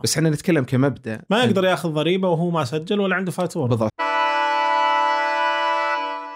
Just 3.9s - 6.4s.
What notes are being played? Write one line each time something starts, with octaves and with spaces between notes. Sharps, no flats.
D4 E4 B4 E5 F#6